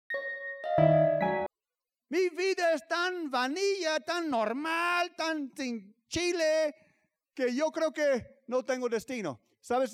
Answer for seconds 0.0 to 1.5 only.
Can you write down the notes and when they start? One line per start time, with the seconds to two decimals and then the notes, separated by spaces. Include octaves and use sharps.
0.10 C#5 A#6
0.64 D#5 F5
0.78 D#3 E4 D5
1.21 F#3 G#5 B6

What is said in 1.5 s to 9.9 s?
Mi vida es tan vanilla, tan normal, tan sin chile, que yo creo que no tengo destino. ¿Sabes?